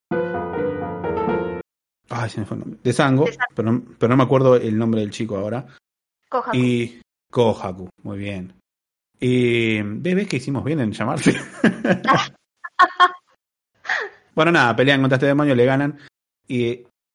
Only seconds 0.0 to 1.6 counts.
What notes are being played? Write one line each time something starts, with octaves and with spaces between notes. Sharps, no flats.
F3 B4
F2
A#4
D3 B4
F2
E2 A#4
A4
F3 A#4